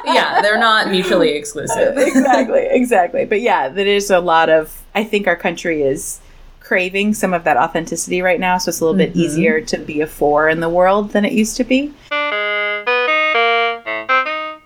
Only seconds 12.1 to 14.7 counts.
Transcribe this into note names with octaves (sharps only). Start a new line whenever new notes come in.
D4
G#3
B3
D#4
A#3
A2
C4
D#4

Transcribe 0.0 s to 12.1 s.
Yeah. They're not mutually exclusive. exactly. Exactly. But yeah, there is a lot of. I think our country is craving some of that authenticity right now. So it's a little bit Mhm. easier to be a four in the world than it used to be.